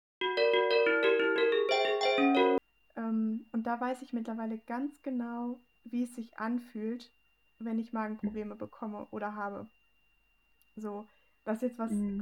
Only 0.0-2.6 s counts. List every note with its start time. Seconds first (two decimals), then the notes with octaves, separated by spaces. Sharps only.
0.21 F#4
0.37 A#4 D5
0.54 F#4
0.71 A#4 D5
0.86 E4
1.03 G4 A#4
1.20 E4
1.36 G4 A#4
1.52 G#4
1.69 C5 E5 G5
1.85 G#4
2.01 C5 E5 G5
2.18 C#4
2.35 F#4 A#4 C#5